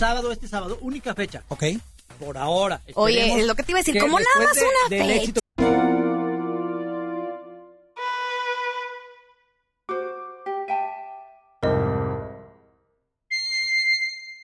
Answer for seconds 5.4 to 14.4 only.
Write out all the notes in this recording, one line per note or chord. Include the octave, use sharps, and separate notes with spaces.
F3 B3 C4 E4 F4 A#4 D5 F#5
B4
F#4 C5 D6
G4
E5 G5 A5 D#7
C2 F2 G#2 A#4 C5 D#5
C7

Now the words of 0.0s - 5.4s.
sábado, este sábado, única fecha. ¿Ok? Por ahora. Oye, Esperemos es lo que te iba a decir, como nada más una del éxito,